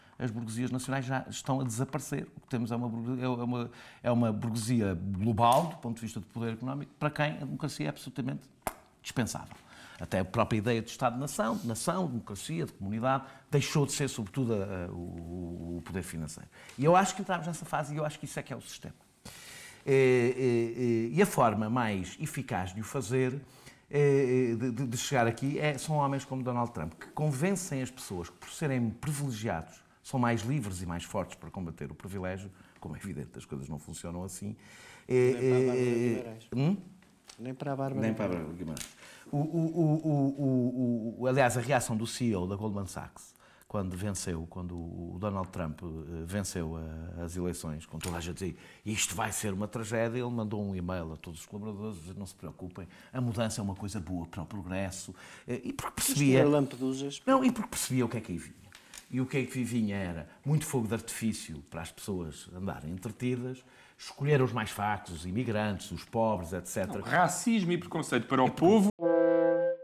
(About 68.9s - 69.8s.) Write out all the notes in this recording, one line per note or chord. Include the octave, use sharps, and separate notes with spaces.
E3 C5